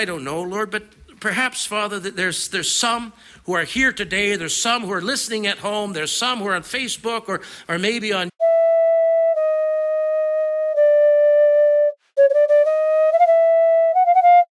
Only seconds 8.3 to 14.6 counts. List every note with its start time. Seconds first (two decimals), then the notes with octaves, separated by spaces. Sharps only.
8.40 E5
9.35 D#5
10.75 D5
12.17 C#5
12.29 C#5
12.33 D5
12.48 D5
12.65 D#5
13.12 E5
13.19 F5
13.26 E5
13.94 F#5
14.05 F5
14.14 F#5
14.22 F5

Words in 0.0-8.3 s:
don't know, Lord, but perhaps, Father, that there's, there's some who are here today, there's some who are listening at home, there's some who are on Facebook or, or maybe on